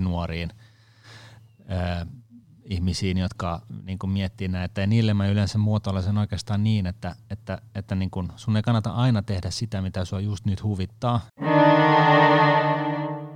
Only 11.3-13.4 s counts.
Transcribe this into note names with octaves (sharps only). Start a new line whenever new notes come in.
D3 D#3 D4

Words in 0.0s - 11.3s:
nuoriin ä, ihmisiin, jotka niin kuin miettii näitä. Ja niille mä yleensä muotoilen sen oikeastaan niin, että, että, että niin kuin sun ei kannata aina tehdä sitä, mitä sua just nyt huvittaa.